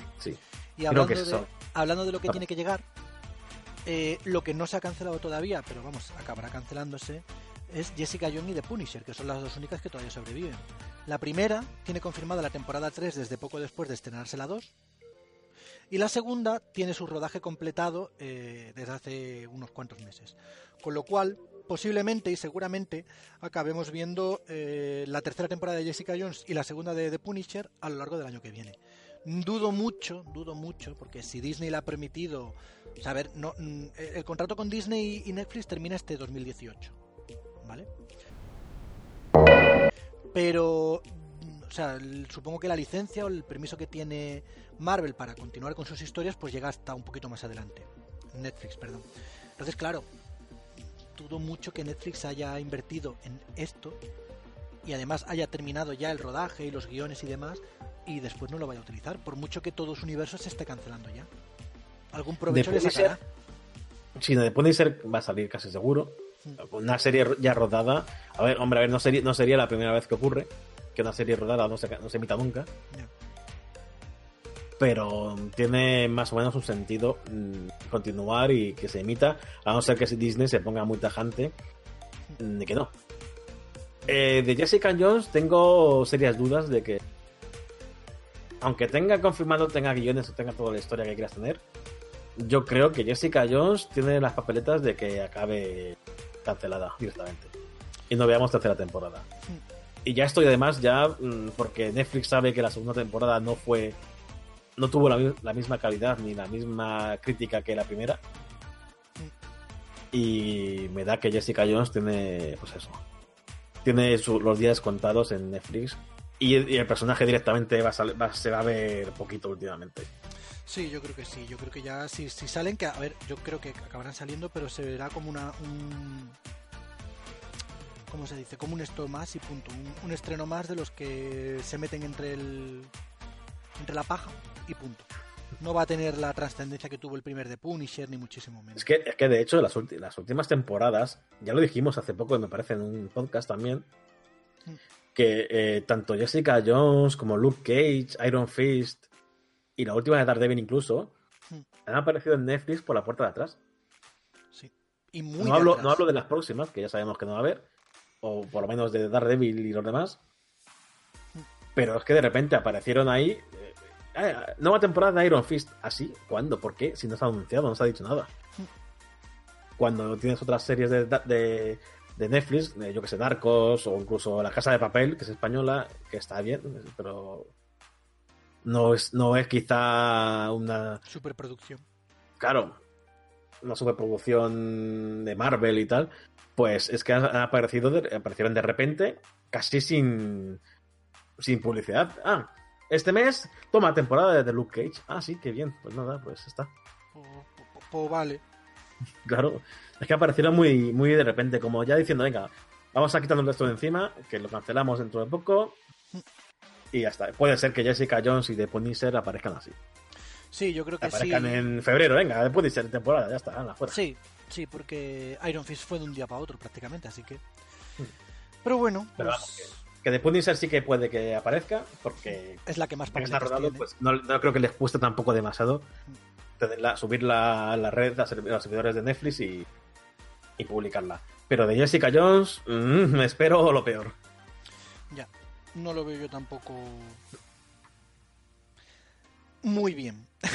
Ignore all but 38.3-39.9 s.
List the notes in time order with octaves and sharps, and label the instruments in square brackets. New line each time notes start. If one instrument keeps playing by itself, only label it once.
[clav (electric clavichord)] D#2
[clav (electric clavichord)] B4 [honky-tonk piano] C#5